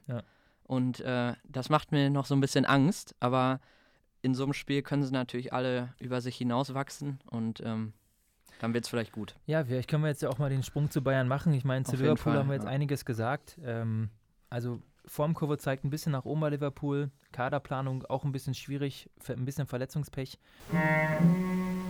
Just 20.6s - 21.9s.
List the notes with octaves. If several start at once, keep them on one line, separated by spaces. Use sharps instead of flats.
D#3
F#3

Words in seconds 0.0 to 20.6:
Ja. Und äh, das macht mir noch so ein bisschen Angst, aber in so einem Spiel können sie natürlich alle über sich hinauswachsen und ähm, dann wird es vielleicht gut. Ja, vielleicht können wir jetzt ja auch mal den Sprung zu Bayern machen. Ich meine, zu Auf Liverpool Fall, haben wir jetzt ja. einiges gesagt. Ähm, also Formkurve zeigt ein bisschen nach oben bei Liverpool. Kaderplanung auch ein bisschen schwierig, ein bisschen Verletzungspech.